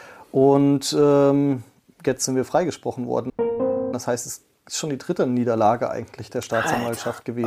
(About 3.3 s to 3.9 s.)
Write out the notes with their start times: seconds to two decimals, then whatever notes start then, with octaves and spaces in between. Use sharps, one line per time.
3.39 A#3 A#4
3.60 C4 C5